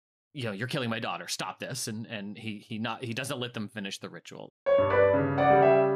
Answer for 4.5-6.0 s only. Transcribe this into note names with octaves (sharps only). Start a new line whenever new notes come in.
C#5
G2
B4 D5
C#3
D5 F#5
G3
E5 G5